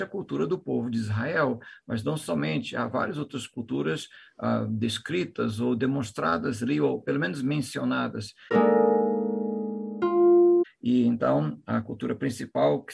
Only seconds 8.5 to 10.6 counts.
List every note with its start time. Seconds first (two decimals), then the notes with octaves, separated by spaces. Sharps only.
8.51 G#3 A#3 D4 D#4 A4 A#4
10.02 F4